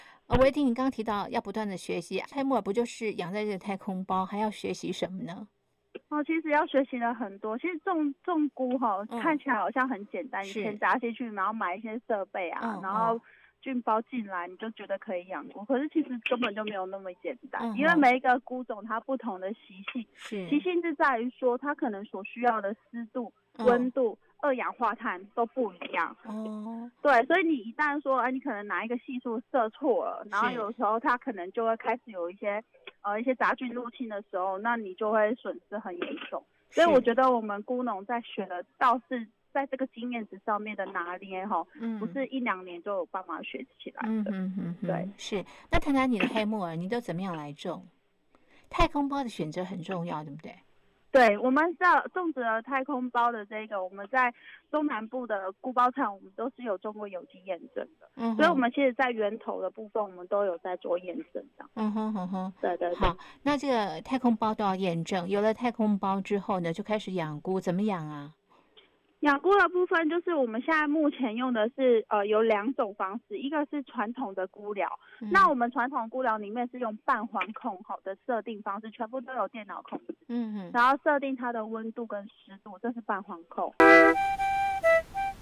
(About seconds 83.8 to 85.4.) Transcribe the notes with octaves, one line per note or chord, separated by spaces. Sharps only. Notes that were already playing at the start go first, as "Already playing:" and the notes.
Already playing: E4 G4 B4
E5
G5
G5
E5
G5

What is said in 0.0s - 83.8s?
呃，维婷，你刚刚提到要不断的学习，泰莫尔不就是养在这个太空包，还要学习什么呢？哦，其实要学习了很多。其实种种菇哈，嗯看起来好像很简单，是你钱砸进去，然后买一些设备啊，嗯然后菌包进来，你就觉得可以养菇。可是其实根本就没有那么简单，嗯因为每一个菇种它不同的习性，习性是在于说它可能所需要的湿度、嗯温度、二氧化碳都不一样。哦，对，所以你一旦说，哎，你可能拿一个系数设错了，然后有时候它可能就会开始有一些呃一些杂菌入侵的时候，那你就会损失很严重。所以我觉得我们菇农在选的倒是在这个经验值上面的拿捏哈，嗯不是一两年就有办法学起来嗯的。嗯哼哼，对，是。那谈谈你的黑木耳，你都怎么样来种？太空包的选择很重要，对不对？对，我们这种植了太空包的这个，我们在中南部的菇包厂，我们都是有中国有机验证的，嗯，所以我们其实在源头的部分，我们都有在做验证的。嗯哼哼哼。对对对。好，那这个太空包都要验证，有了太空包之后呢，就开始养菇，怎么养啊？养菇的部分就是我们现在目前用的是呃有两种方式，一个是传统的菇疗，嗯那我们传统菇疗里面是用半环控好的设定方式，全部都有电脑控制，嗯嗯，然后设定它的温度跟湿度，这是半环控。